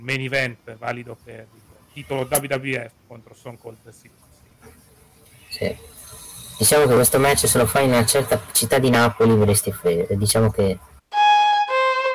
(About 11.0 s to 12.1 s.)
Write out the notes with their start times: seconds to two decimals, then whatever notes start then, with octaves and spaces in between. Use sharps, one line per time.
11.14 G#5
11.70 C5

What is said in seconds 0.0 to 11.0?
main event valido per il titolo WWF contro Stone Cold Steve. Sì. Diciamo che questo match se lo fai in una certa città di Napoli vorresti fare, diciamo che